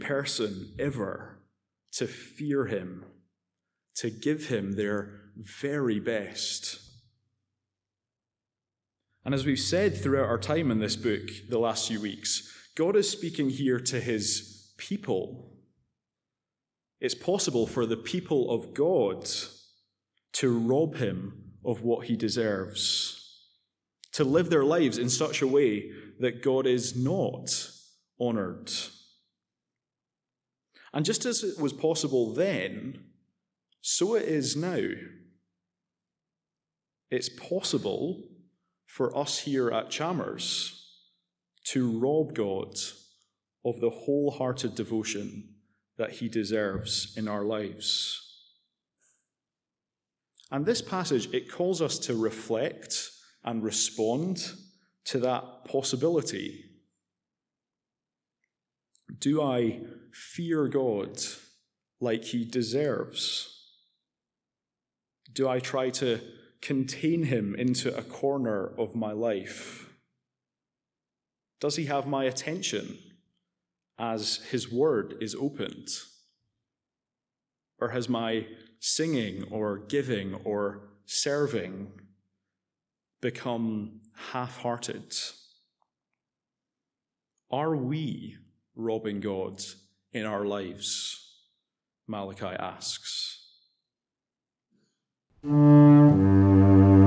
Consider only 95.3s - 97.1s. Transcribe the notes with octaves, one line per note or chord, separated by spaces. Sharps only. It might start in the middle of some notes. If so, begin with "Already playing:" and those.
D3
G2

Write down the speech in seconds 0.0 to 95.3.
person ever to fear him, to give him their very best. And as we've said throughout our time in this book the last few weeks, God is speaking here to his people. It's possible for the people of God to rob him of what he deserves, to live their lives in such a way that God is not honored. And just as it was possible then, so it is now. It's possible for us here at Chalmers to rob God of the wholehearted devotion that he deserves in our lives. And this passage, it calls us to reflect and respond to that possibility. Do I fear God like he deserves? Do I try to contain him into a corner of my life? Does he have my attention as his word is opened? Or has my singing or giving or serving become half hearted? Are we robbing God in our lives? Malachi asks.